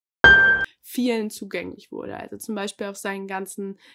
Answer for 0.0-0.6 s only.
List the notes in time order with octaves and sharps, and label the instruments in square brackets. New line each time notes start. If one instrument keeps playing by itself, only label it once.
[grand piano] G6